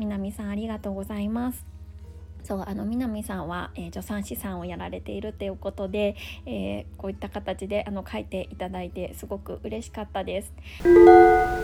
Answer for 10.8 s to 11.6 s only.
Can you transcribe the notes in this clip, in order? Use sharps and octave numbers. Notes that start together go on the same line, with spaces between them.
F4
A4
F#5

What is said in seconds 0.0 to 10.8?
南さんありがとうございます。そうあの南さんは、えー、助産師さんをやられているということで、えー、こういった形であの書いていただいてすごく嬉しかったです。